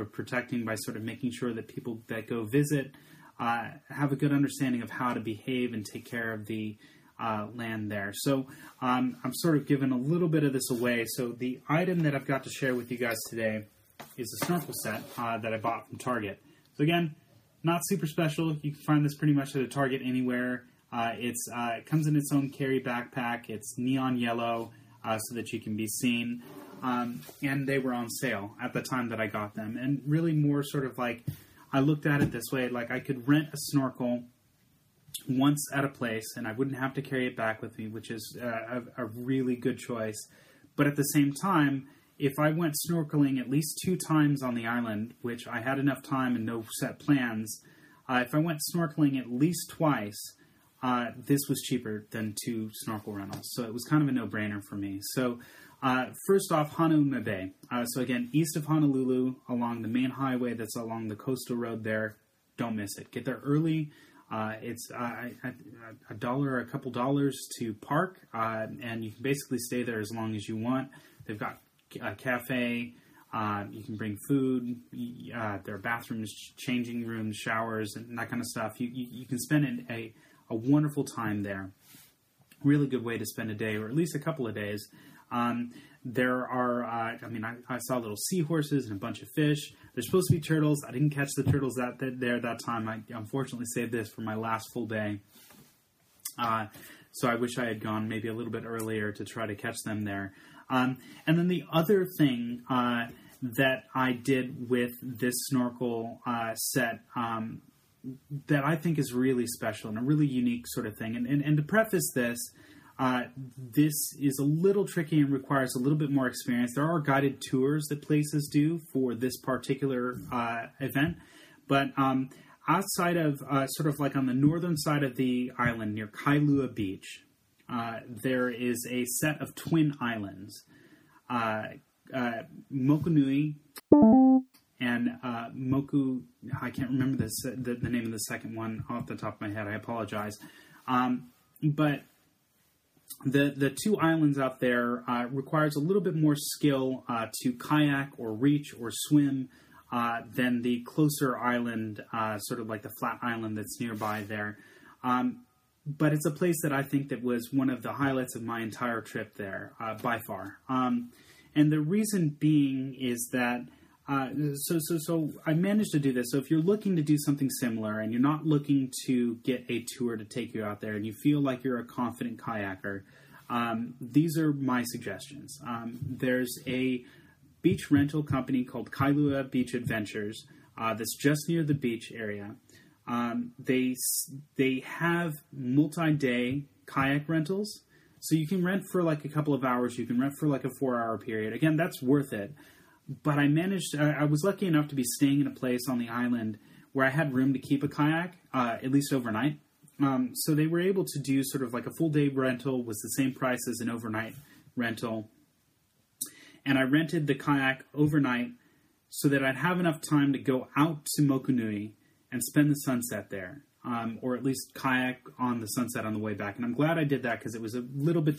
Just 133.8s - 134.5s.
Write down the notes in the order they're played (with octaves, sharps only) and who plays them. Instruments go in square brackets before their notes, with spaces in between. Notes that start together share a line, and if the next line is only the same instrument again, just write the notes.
[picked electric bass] D4
A3
C4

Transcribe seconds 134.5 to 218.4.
and uh, Moku. I can't remember this, the, the, name of the second one off the top of my head. I apologize. Um, but the the two islands out there uh, requires a little bit more skill uh, to kayak or reach or swim uh, than the closer island, uh, sort of like the flat island that's nearby there. Um, but it's a place that I think that was one of the highlights of my entire trip there uh, by far. Um, and the reason being is that uh, so, so, so I managed to do this. So, if you're looking to do something similar and you're not looking to get a tour to take you out there, and you feel like you're a confident kayaker, um, these are my suggestions. Um, there's a beach rental company called Kailua Beach Adventures uh, that's just near the beach area. Um, they they have multi-day kayak rentals, so you can rent for like a couple of hours. You can rent for like a four-hour period. Again, that's worth it but I managed. I, I was lucky enough to be staying in a place on the island where I had room to keep a kayak, uh, at least overnight. Um, so they were able to do sort of like a full day rental was the same price as an overnight rental, and I rented the kayak overnight so that I'd have enough time to go out to Mokunui and spend the sunset there. um, or at least kayak on the sunset on the way back. And I'm glad I did that because it was a little bit